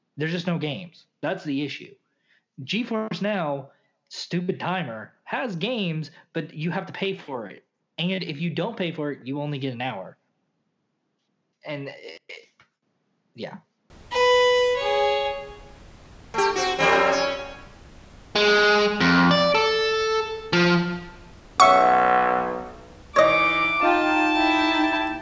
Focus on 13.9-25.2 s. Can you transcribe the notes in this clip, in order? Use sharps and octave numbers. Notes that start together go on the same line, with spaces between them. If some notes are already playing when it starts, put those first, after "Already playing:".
B4
G#4 C#5
A3 G4
C4 F#4
F2 G3 C4
C#4
G#3
F2
D5
A4
F3
B1 C#4 E5 F#5 C#6
E3 D#4 C#5 D#5 D6
D#4 F4 G4 G5 A5
E4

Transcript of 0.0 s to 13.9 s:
There's just no games. That's the issue. GeForce Now, stupid timer, has games, but you have to pay for it. And if you don't pay for it, you only get an hour. And it, yeah,